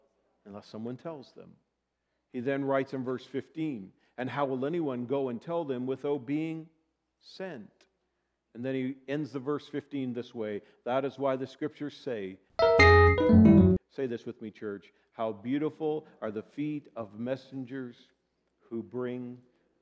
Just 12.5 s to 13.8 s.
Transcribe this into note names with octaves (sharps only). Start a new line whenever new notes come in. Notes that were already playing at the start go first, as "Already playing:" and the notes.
A#4 E5
F2 C#4 G#4 D#6 A#6 C7
D#4 B4
F#2 A3
D#3 G3 E4
F#2 F#3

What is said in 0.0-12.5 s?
Unless someone tells them. He then writes in verse 15, and how will anyone go and tell them without being sent? And then he ends the verse 15 this way That is why the scriptures say,